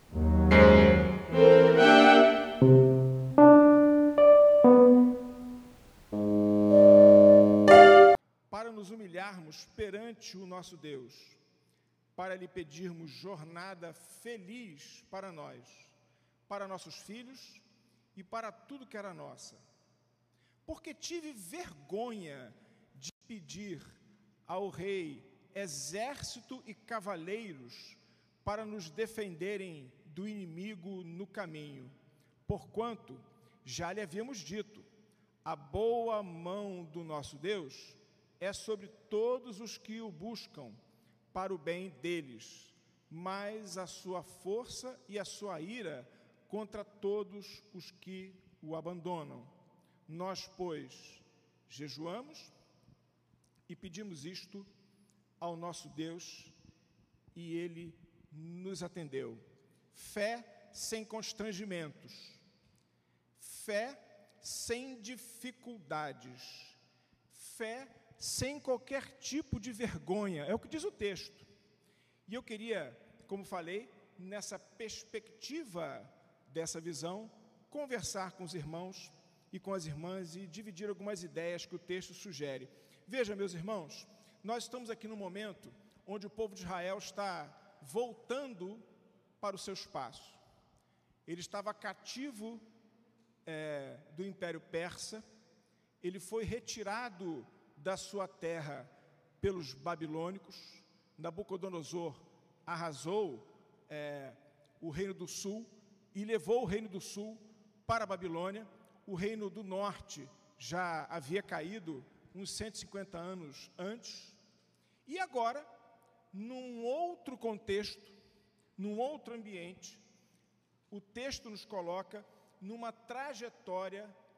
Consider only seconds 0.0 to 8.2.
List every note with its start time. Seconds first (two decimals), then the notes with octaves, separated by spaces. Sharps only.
0.13 D#2 F#3
0.51 F#2 G#3 C5 C7
1.30 E3 C4 A4 A#4
1.77 A#3 D4 G4 E5 F#5 G5
2.62 C3
3.38 D4
4.18 D5
4.64 B3
6.12 G#2
6.71 D5
7.68 G4 D5 F5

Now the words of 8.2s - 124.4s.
para nos humilharmos perante o nosso Deus, para lhe pedirmos jornada feliz para nós, para nossos filhos e para tudo que era nossa. Porque tive vergonha de pedir ao rei exército e cavaleiros para nos defenderem do inimigo no caminho. Porquanto já lhe havíamos dito: a boa mão do nosso Deus é sobre todos os que o buscam para o bem deles, mas a sua força e a sua ira contra todos os que o abandonam. Nós, pois, jejuamos e pedimos isto ao nosso Deus, e ele nos atendeu. Fé sem constrangimentos, fé sem dificuldades, fé sem qualquer tipo de vergonha, é o que diz o texto. E eu queria, como falei, nessa perspectiva dessa visão, conversar com os irmãos e com as irmãs e dividir algumas ideias que o texto sugere. Veja, meus irmãos, nós estamos aqui no momento onde o povo de Israel está voltando para o seu espaço. Ele estava cativo é, do Império Persa, ele foi retirado da sua terra pelos babilônicos. Nabucodonosor arrasou é, o reino do sul e levou o reino do sul para a Babilônia. O reino do norte já havia caído uns 150 anos antes. E agora, num outro contexto, num outro ambiente, o texto nos coloca numa trajetória,